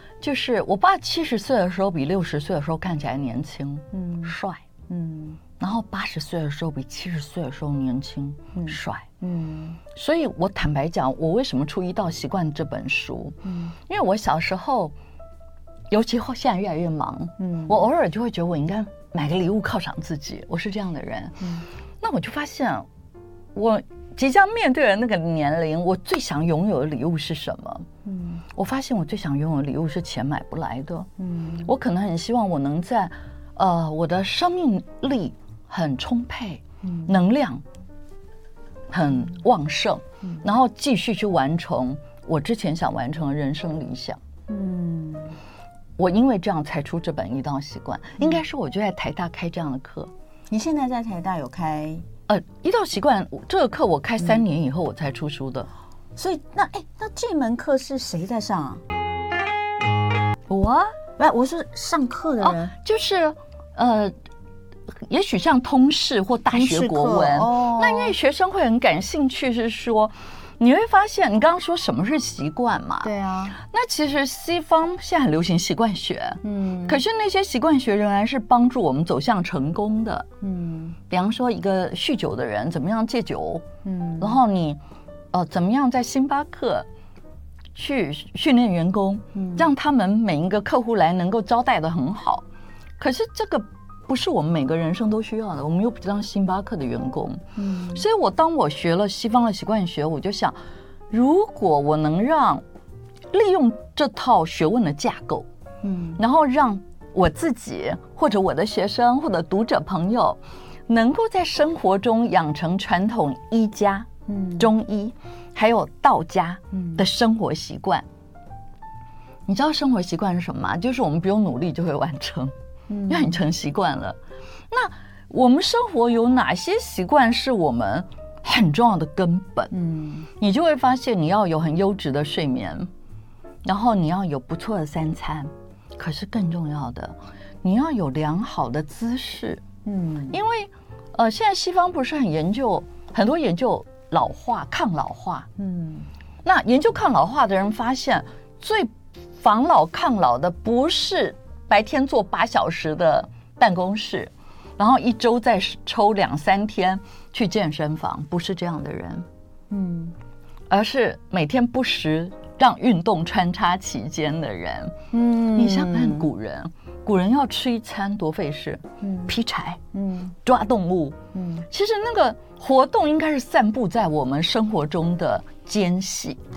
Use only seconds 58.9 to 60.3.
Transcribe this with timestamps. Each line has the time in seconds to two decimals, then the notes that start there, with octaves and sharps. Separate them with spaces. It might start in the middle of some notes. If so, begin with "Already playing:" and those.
Already playing: F2 G#4
59.32 F4
59.39 G4
59.47 G#4
59.81 G#2 G#4
60.10 A#4
60.15 G#4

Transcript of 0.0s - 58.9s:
就是我爸七十岁的时候比六十岁的时候看起来年轻，嗯，帅，嗯，然后八十岁的时候比七十岁的时候年轻，嗯，帅，嗯，所以我坦白讲，我为什么出《一道习惯》这本书，嗯，因为我小时候，尤其后现在越来越忙，嗯，我偶尔就会觉得我应该。买个礼物犒赏自己，我是这样的人。嗯，那我就发现，我即将面对的那个年龄，我最想拥有的礼物是什么？嗯，我发现我最想拥有的礼物是钱买不来的。嗯，我可能很希望我能在，呃，我的生命力很充沛，嗯，能量很旺盛，嗯，然后继续去完成我之前想完成的人生理想。嗯。我因为这样才出这本《一道习惯》，应该是我就在台大开这样的课。你现在在台大有开？呃，《一到习惯》这个课我开三年以后我才出书的。所以那哎，那这门课是谁在上啊？